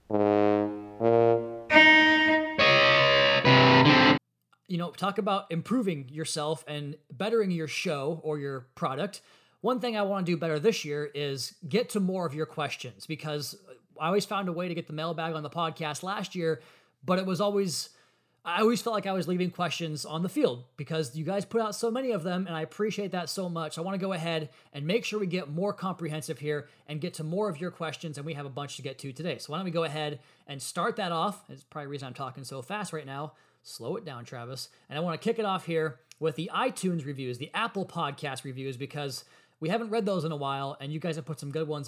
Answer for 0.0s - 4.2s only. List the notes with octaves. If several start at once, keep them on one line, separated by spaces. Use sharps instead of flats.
G#2
A#2
D#4
C#5 D#5
C3 B4
D3 C4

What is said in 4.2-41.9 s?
You know, talk about improving yourself and bettering your show or your product. One thing I want to do better this year is get to more of your questions because I always found a way to get the mailbag on the podcast last year, but it was always I always felt like I was leaving questions on the field because you guys put out so many of them, and I appreciate that so much. I want to go ahead and make sure we get more comprehensive here and get to more of your questions, and we have a bunch to get to today. So why don't we go ahead and start that off? It's probably the reason I'm talking so fast right now. Slow it down, Travis. And I want to kick it off here with the iTunes reviews, the Apple Podcast reviews, because we haven't read those in a while, and you guys have put some good ones